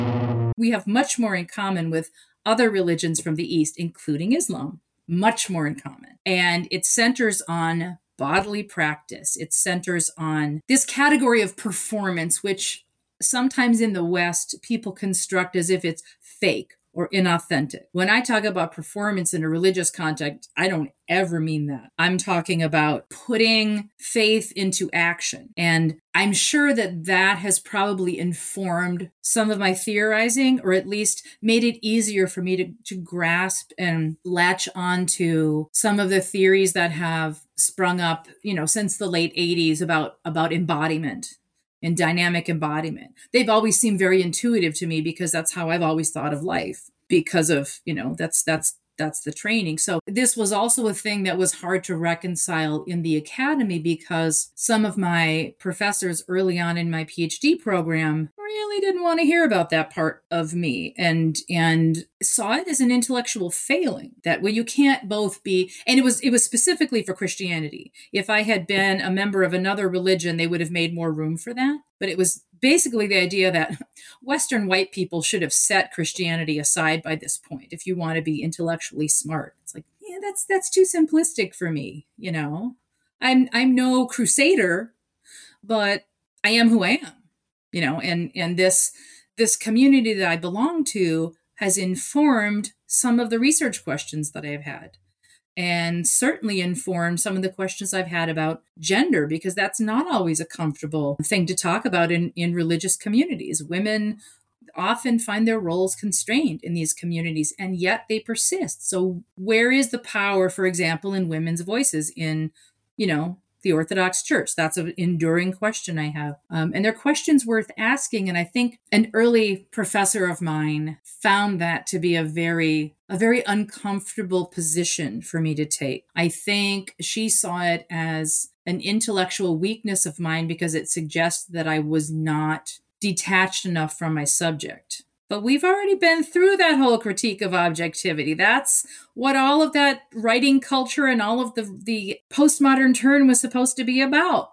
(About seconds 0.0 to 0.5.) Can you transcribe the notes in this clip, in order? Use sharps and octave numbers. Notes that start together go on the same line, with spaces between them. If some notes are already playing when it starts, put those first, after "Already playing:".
Already playing: A#2 B3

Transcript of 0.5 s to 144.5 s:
we have much more in common with other religions from the East, including Islam, much more in common. And it centers on bodily practice, it centers on this category of performance, which sometimes in the West people construct as if it's fake or inauthentic. When I talk about performance in a religious context, I don't ever mean that. I'm talking about putting faith into action. And I'm sure that that has probably informed some of my theorizing, or at least made it easier for me to, to grasp and latch onto some of the theories that have sprung up, you know, since the late 80s about, about embodiment and dynamic embodiment. They've always seemed very intuitive to me because that's how I've always thought of life because of, you know, that's that's that's the training. So this was also a thing that was hard to reconcile in the academy because some of my professors early on in my PhD program really didn't want to hear about that part of me and and saw it as an intellectual failing that well you can't both be and it was it was specifically for Christianity. If I had been a member of another religion they would have made more room for that, but it was basically the idea that Western white people should have set Christianity aside by this point if you want to be intellectually smart. It's like, yeah, that's that's too simplistic for me, you know. I'm I'm no crusader, but I am who I am you know and and this this community that i belong to has informed some of the research questions that i've had and certainly informed some of the questions i've had about gender because that's not always a comfortable thing to talk about in in religious communities. Women often find their roles constrained in these communities and yet they persist. So where is the power for example in women's voices in you know the Orthodox Church? That's an enduring question I have. Um, and they're questions worth asking. And I think an early professor of mine found that to be a very a very uncomfortable position for me to take. I think she saw it as an intellectual weakness of mine because it suggests that I was not detached enough from my subject. But we've already been through that whole critique of objectivity. That's what all of that writing culture and all of the, the postmodern turn was supposed to be about.